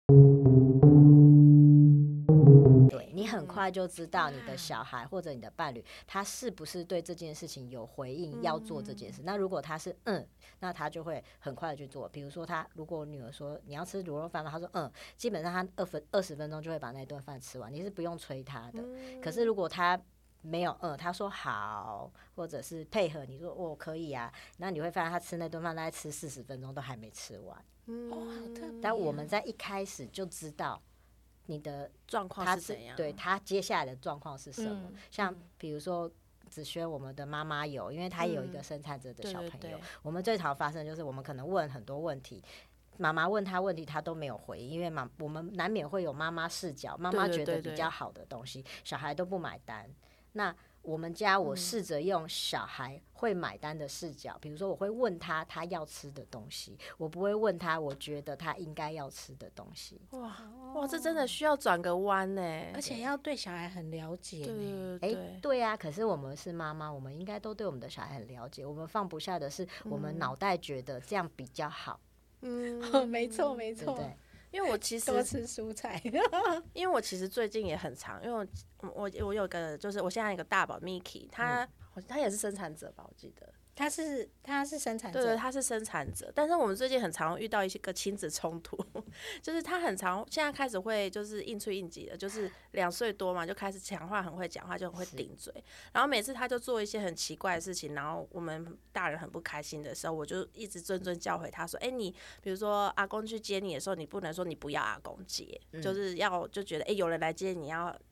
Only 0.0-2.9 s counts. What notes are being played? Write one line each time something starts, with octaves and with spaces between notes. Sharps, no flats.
C#3
C3
D3
D#3
C3
C#3
C3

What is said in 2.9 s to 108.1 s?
对你很快就知道你的小孩或者你的伴侣，他是不是对这件事情有回应，要做这件事。那如果他是嗯，那他就会很快的去做。比如说，他如果女儿说你要吃卤肉饭吗？他说嗯，基本上他二分二十分钟就会把那顿饭吃完，你是不用催他的。可是如果他没有饿，他说好，或者是配合你说我可以啊，那你会发现他吃那顿饭大概吃四十分钟都还没吃完。哇，好特别。但我们在一开始就知道你的状况是怎样？对他接下来的状况是什么。嗯像比如说子轩，我们的妈妈有，因为她也有一个嗯生产者的小朋友。对对我们最常发生就是我们可能问很多问题。妈妈问他问题，他都没有回应，因为妈我们难免会有妈妈视角，妈妈觉得比较好的东西，小孩都不买单。那我们家我试着用小孩会买单的视角，比如说我会问他他要吃的东西，我不会问他我觉得他应该要吃的东西。哇哇，这真的需要转个弯呢。而且要对小孩很了解对呢。哎、对对，对呀、可是我们是妈妈，我们应该都对我们的小孩很了解。我们放不下的是，我们脑袋觉得这样比较好，嗯， 没错没错，对对？因为我其实多吃蔬菜。因为我其实最近也很长，因为 我我我有个就是我现在一个大宝 Miki，他、嗯 他也是生产者吧，我记得，他是他是生产者，对对，他是生产者，但是我们最近很常遇到一些个亲子冲突，就是他很常现在开始会就是应出应急的，就是两岁多嘛就开始讲话很会讲话，就很会顶嘴，然后每次他就做一些很奇怪的事情，然后我们大人很不开心的时候，我就一直谆谆教诲他说，哎、你比如说阿公去接你的时候，你不能说你不要阿公接，就是要就觉得哎、有人来接你要。